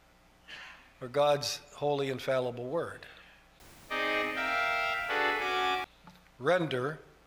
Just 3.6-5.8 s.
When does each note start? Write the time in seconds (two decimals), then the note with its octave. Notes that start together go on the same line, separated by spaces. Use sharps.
3.90 C4 D#4 G#4 D5 D#5
4.36 A#4 E5 F5 G5
5.08 D4 F#4 G#4 A4 B4
5.40 C#4 F#4 G#5 D6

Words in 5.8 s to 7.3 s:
Render